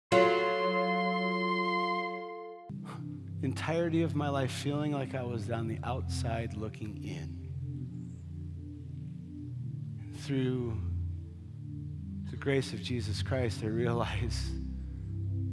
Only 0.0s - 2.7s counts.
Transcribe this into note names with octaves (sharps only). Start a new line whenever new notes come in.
F#3 F4 A4 C6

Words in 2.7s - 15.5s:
entirety of my life feeling like I was on the outside looking in. Through the grace of Jesus Christ, I realize the